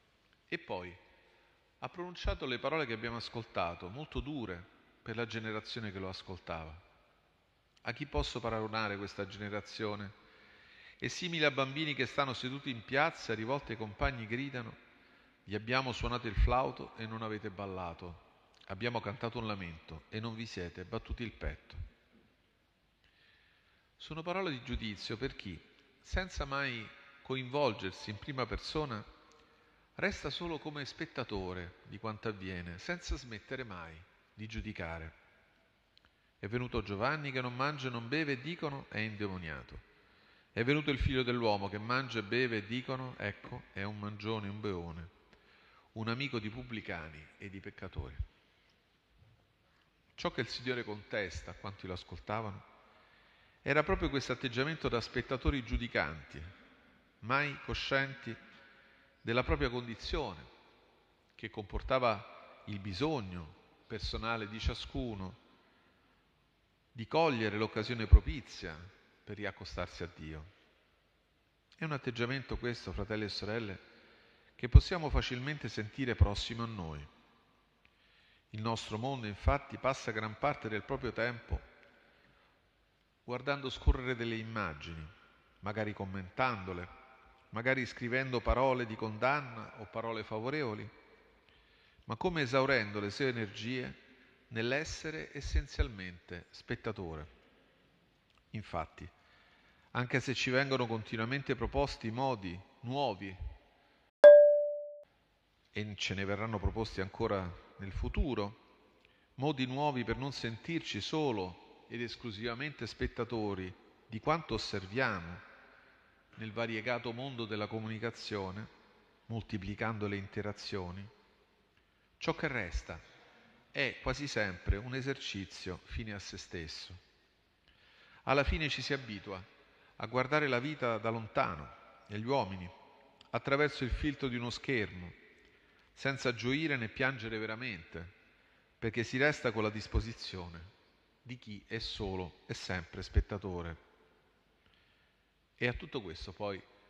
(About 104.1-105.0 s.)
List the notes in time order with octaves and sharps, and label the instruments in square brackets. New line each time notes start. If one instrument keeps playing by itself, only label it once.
[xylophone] D5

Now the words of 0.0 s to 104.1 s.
E poi ha pronunciato le parole che abbiamo ascoltato, molto dure per la generazione che lo ascoltava. A chi posso paragonare questa generazione? È simile a bambini che stanno seduti in piazza rivolti ai compagni gridano gli abbiamo suonato il flauto e non avete ballato. Abbiamo cantato un lamento e non vi siete battuti il petto. Sono parole di giudizio per chi, senza mai coinvolgersi in prima persona, resta solo come spettatore di quanto avviene, senza smettere mai di giudicare. È venuto Giovanni che non mangia e non beve e dicono è indemoniato. È venuto il figlio dell'uomo che mangia e beve e dicono ecco è un mangione, un beone un amico di pubblicani e di peccatori. Ciò che il Signore contesta a quanti lo ascoltavano era proprio questo atteggiamento da spettatori giudicanti, mai coscienti della propria condizione, che comportava il bisogno personale di ciascuno di cogliere l'occasione propizia per riaccostarsi a Dio. È un atteggiamento questo, fratelli e sorelle, che possiamo facilmente sentire prossimo a noi. Il nostro mondo infatti passa gran parte del proprio tempo guardando scorrere delle immagini, magari commentandole, magari scrivendo parole di condanna o parole favorevoli, ma come esaurendo le sue energie nell'essere essenzialmente spettatore. Infatti, anche se ci vengono continuamente proposti modi nuovi